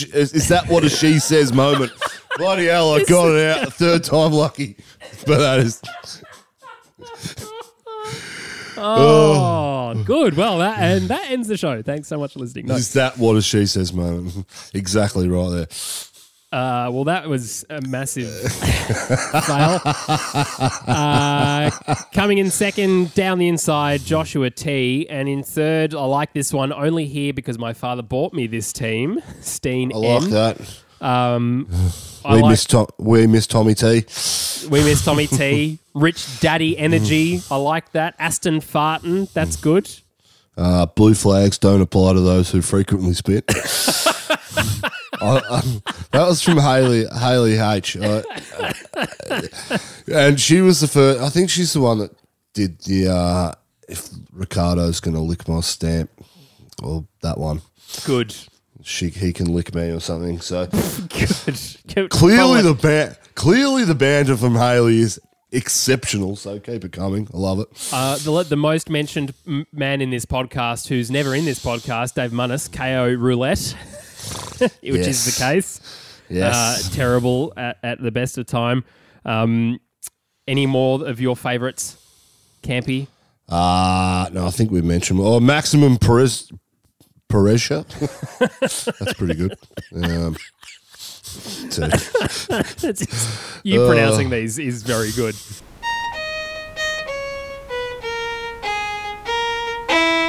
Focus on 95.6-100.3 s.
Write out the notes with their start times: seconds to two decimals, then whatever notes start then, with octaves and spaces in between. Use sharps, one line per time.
95.83 A#5
96.14 D#5
96.77 D#5
97.08 C#5
97.70 B4
98.02 A#4
98.63 G#4
99.26 A#4
99.89 E4